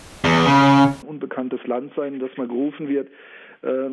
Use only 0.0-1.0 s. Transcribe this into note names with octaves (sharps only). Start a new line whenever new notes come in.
E2
C#3